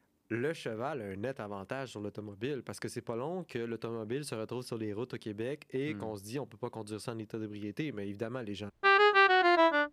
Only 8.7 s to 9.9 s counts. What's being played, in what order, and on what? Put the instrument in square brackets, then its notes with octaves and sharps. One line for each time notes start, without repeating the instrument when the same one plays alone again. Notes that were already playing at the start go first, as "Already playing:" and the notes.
[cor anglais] G4
G#4
G4
F#4
F4
E4
D4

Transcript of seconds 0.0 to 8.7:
Le cheval a un net avantage sur l'automobile parce que c'est pas long que l'automobile se retrouve sur les routes au Québec et Hmm. qu'on se dit on peut pas conduire ça en état d'ébriété, mais évidemment les gens